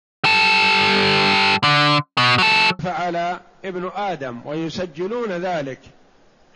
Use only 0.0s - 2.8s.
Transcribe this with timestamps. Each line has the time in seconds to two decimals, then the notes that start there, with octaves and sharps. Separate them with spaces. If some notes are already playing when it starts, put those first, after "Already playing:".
0.24 G3 A4
1.64 D3
2.18 B2
2.38 F#3 A4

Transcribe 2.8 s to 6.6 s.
فعل ابن آدم ويسجلون ذلك.